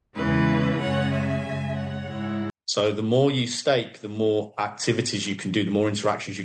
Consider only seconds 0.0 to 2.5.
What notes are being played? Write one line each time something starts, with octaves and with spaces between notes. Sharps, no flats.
E2 C#3 E3 G#3 C#4 B4
F#2 C#3 G#3 C#4 C#5 F#5
E5 G#5
F#2 C#3 G#3
C#5 F#5
G#2 G#3 E4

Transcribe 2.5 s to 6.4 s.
So the more you stake, the more activities you can do, the more interactions you